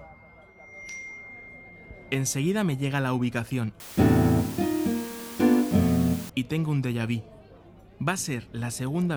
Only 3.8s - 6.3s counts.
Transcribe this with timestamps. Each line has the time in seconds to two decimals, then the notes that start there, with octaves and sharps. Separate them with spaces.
3.97 E2 A2 C3 D4 F#4 A4
4.58 D#4 F4
4.86 A#3
5.39 A#3 B3 D4 F4 A4
5.71 F2 B2 A3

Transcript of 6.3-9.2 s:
y tengo un déjà vu. Va a ser la segunda